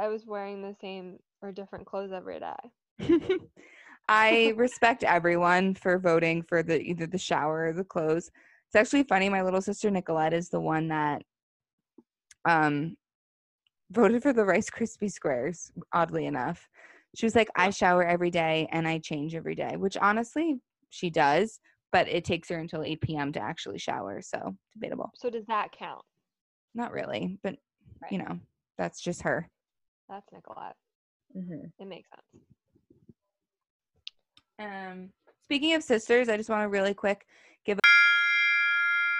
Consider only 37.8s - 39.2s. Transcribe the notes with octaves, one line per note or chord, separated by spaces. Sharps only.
F6 G#6 C7 D7